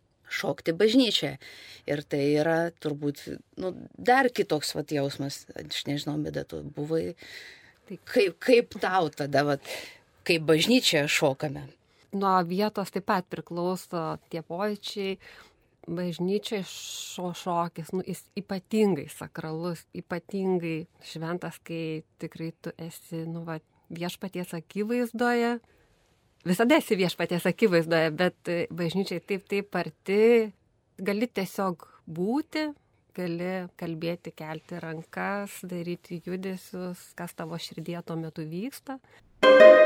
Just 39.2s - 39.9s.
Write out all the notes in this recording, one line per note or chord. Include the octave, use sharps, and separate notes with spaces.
D4 C5
F4 B4 D#5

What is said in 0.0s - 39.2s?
šokti bažnyčioje. Ir tai yra turbūt nu, dar kitoks vat, jausmas, aš nežinau, bet tu buvai. Tai kaip, kaip tau tada, vat, kaip bažnyčioje šokame. nuo vietos taip pat priklauso tie pojūčiai. Bažnyčiai šo šokis, nu, jis ypatingai sakralus, ypatingai šventas, kai tikrai tu esi, nu, va, viešpaties akivaizdoje. Visada esi viešpaties akivaizdoje, bet bažnyčiai taip, taip arti, gali tiesiog būti, gali kalbėti, kelti rankas, daryti judesius, kas tavo širdie tuo metu vyksta,